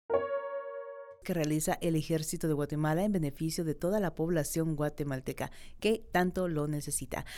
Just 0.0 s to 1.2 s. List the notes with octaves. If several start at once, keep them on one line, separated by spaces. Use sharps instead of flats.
A#4 C#5